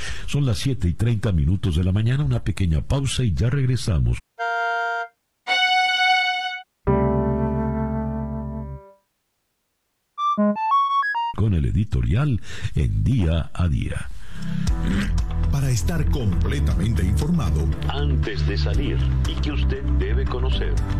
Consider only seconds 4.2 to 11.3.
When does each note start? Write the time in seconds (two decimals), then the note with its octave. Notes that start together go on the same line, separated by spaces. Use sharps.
4.39 A#4 F5 G6
5.49 F#5
6.87 C#2 C3 G3 A3
10.18 D6
10.38 G#3
10.56 A5
10.71 C#6
10.89 C#6
11.03 G#6
11.15 A#5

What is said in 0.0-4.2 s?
Son las 7 y 30 minutos de la mañana, una pequeña pausa y ya regresamos